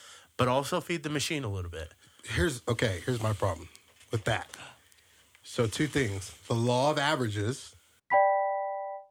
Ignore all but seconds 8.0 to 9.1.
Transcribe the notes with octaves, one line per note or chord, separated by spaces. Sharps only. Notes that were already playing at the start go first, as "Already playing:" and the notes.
D5 G5 B5 B6